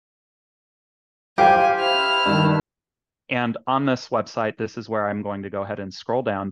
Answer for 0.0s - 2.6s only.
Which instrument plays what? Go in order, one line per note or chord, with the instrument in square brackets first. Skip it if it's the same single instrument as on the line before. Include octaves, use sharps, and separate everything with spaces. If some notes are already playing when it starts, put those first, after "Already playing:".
[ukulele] G4 [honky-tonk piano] C5 F5 [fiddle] G#5
[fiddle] E4 F6
[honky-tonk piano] G2 D#3 E7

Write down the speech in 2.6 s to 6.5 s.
and on this website, this is where I'm going to go ahead and scroll down